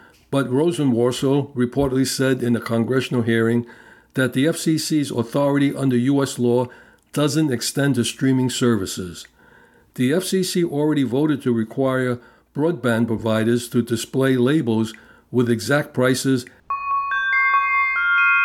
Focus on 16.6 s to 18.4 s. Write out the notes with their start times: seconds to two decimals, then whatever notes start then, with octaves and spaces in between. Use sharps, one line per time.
16.70 C#6
16.91 C#6
17.11 G6
17.33 C7
17.54 C#6
17.75 C#6
17.96 F6
18.18 D#7